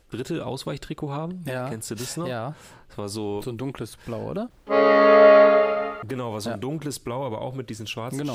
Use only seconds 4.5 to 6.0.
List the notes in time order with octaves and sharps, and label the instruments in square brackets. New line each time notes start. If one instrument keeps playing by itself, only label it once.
[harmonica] G#3 C#4 [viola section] A4 D#5 F5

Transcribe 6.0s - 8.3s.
Genau, war so ja. ein dunkles Blau, aber auch mit diesen schwarzen genau.